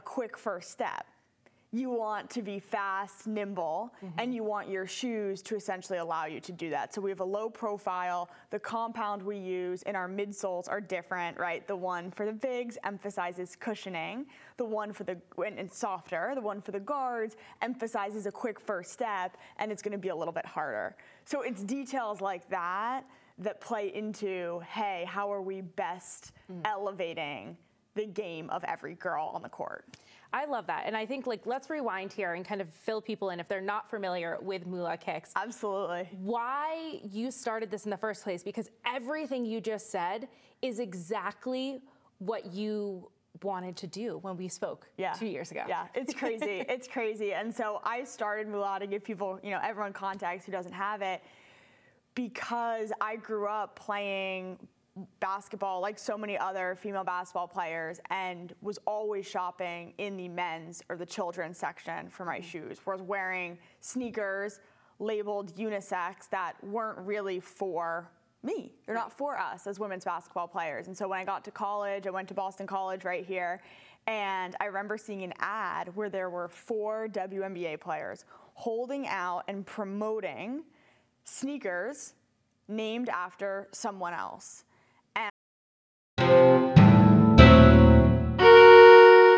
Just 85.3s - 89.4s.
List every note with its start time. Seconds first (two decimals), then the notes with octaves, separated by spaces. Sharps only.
86.18 C3 F3
86.76 E2 A2 D#3 G3
87.38 D#2 A#2 F#3 A3 C4 E4
88.38 F#4 A#4